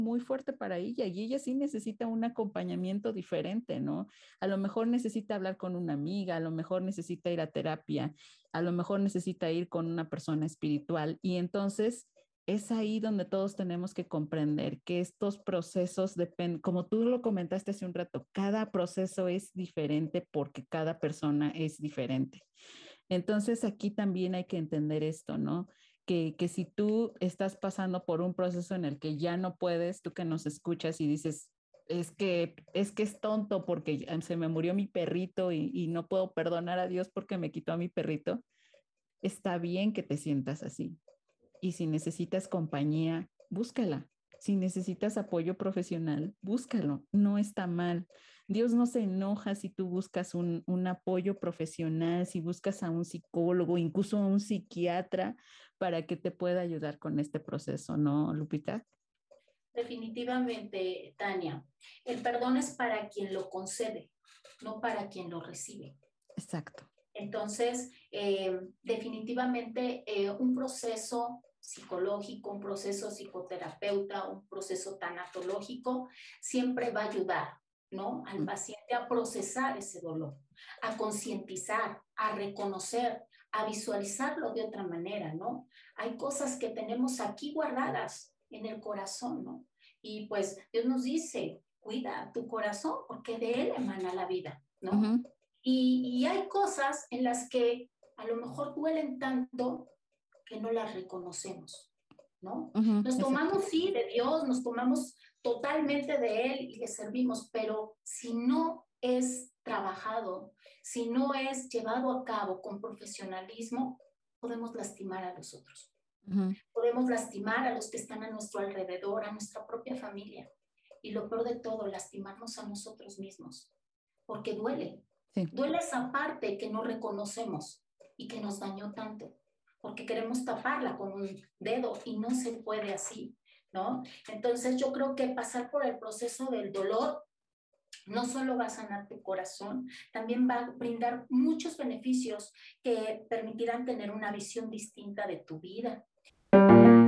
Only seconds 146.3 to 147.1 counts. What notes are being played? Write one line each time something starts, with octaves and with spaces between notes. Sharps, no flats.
G3
A#2
A#3